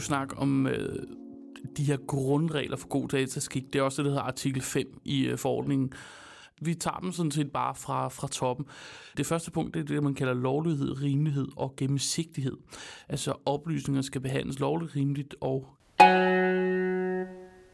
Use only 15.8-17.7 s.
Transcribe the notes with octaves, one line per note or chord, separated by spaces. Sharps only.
F#3 F#5 G#5